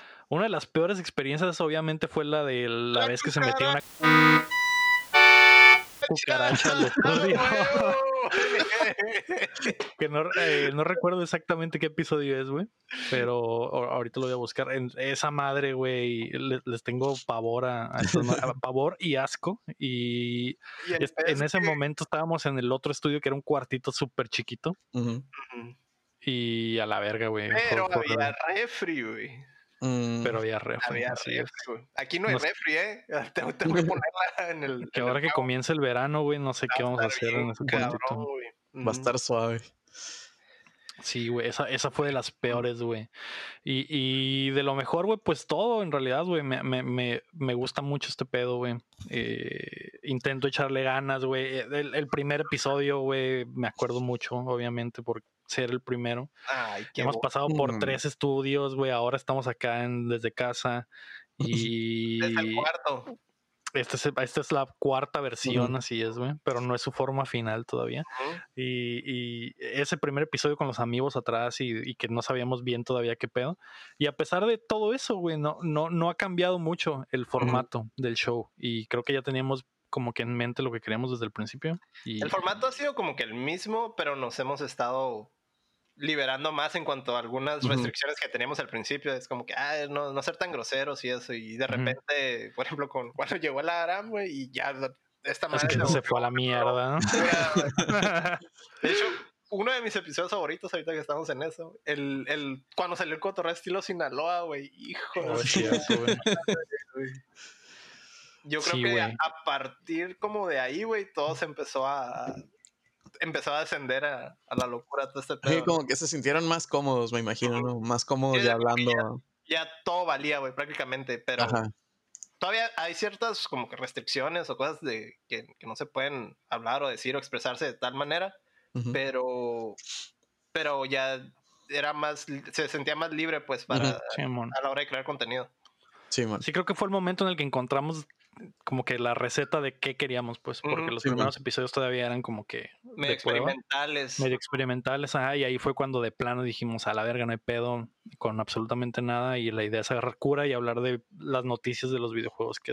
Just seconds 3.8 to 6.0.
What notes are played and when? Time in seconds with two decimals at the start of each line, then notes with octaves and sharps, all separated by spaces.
4.02 D#3 B3 D#4
4.50 B5
5.14 F#4 A4 D5 F#5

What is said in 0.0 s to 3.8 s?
una de las peores experiencias obviamente fue la de la, vez que se metió una